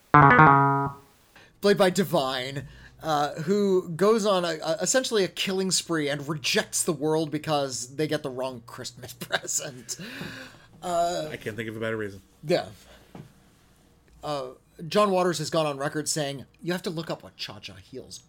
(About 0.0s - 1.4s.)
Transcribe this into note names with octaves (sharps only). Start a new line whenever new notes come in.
D3
C#3
B3
D#3
C#3